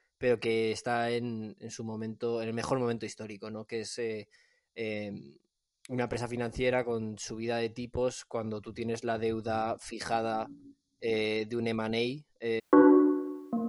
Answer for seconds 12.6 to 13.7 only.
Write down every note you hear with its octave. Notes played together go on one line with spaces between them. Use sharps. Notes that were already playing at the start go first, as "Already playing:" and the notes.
D4 F#4 B4
A#3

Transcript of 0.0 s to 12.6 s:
pero que está en, en su momento, en el mejor momento histórico, ¿no? Que es eh, eh, una empresa financiera con subida de tipos cuando tú tienes la deuda fijada eh, de un M&A